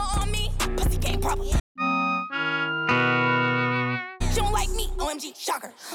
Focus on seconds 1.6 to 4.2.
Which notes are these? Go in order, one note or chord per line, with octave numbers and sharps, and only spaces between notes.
F#3 A#3 C4 D#6
D#3 C#4 E4 F6
B2 B3 F#4